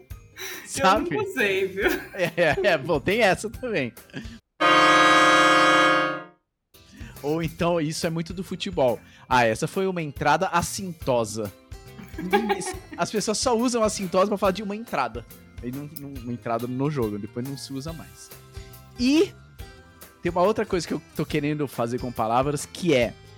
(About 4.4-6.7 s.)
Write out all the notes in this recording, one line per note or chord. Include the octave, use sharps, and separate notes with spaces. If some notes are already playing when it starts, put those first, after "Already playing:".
D3 F3 D#4 C#5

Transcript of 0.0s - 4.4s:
Sabe? Eu não sei, viu? É, é, é, bom, tem essa também.